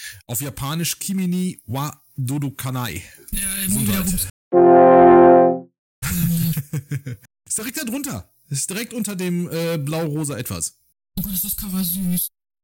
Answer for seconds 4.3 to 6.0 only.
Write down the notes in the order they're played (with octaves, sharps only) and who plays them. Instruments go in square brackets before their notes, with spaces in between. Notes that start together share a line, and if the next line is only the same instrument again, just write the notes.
[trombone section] C3 F3 C4 F4